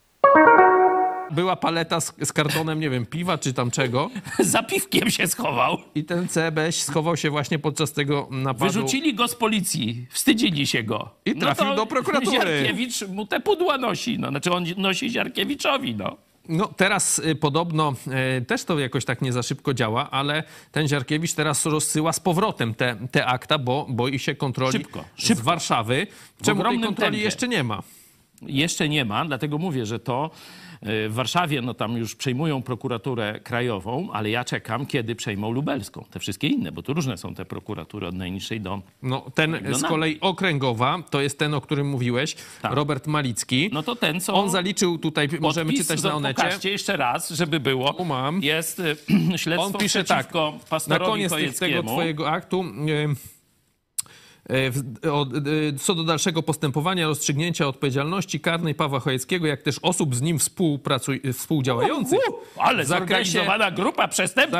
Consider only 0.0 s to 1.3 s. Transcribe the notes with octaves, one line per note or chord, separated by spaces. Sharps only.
C#5
D#4
A#4
F#4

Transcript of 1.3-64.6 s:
Była paleta z, z, kartonem, nie wiem, piwa czy tam czego. za piwkiem się schował. I ten CBŚ schował się właśnie podczas tego napadu. Wyrzucili go z policji, wstydzili się go. I trafił no do prokuratury. Ziarkiewicz mu te pudła nosi, no. Znaczy on nosi Ziarkiewiczowi, no. No teraz y, podobno y, też to jakoś tak nie za szybko działa, ale ten Ziarkiewicz teraz rozsyła z powrotem te, te akta, bo boi się kontroli szybko, z szybko. Warszawy. Czemu tej kontroli tempie. jeszcze nie ma? Jeszcze nie ma, dlatego mówię, że to w Warszawie no tam już przejmują prokuraturę krajową, ale ja czekam, kiedy przejmą lubelską. Te wszystkie inne, bo tu różne są te prokuratury od najniższej do... No ten do z kolei okręgowa, to jest ten, o którym mówiłeś, tak. Robert Malicki. No to ten, co... On zaliczył tutaj, możemy czytać na Onecie. Pokażcie jeszcze raz, żeby było. Tu mam. Jest y, śledztwo On pisze tak, na koniec tego twojego aktu... Yy, co do dalszego postępowania, rozstrzygnięcia odpowiedzialności karnej Pawła Chojeckiego, jak też osób z nim współdziałających. Uh, uh, ale zorganizowana grupa przestępcza.